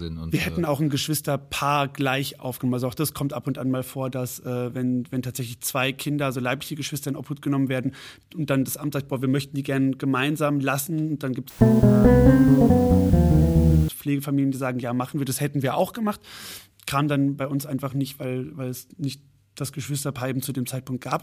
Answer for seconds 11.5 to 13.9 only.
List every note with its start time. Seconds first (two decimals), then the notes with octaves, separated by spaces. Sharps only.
11.61 B2 A3
11.83 B2 G#3
12.04 C2 B3
12.26 C#3 C4
12.48 C#3
12.61 A#3
12.69 F#2 B3
12.91 F#2
13.13 D#2 F3
13.31 D#2 D#3
13.42 E3
13.55 D#2
13.70 D#3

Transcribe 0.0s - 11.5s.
sind. Und, wir hätten äh, auch ein Geschwisterpaar gleich aufgenommen. Also auch das kommt ab und an mal vor, dass äh, wenn, wenn tatsächlich zwei Kinder, also leibliche Geschwister in Obhut genommen werden und dann das Amt sagt, boah, wir möchten die gerne gemeinsam lassen und dann gibt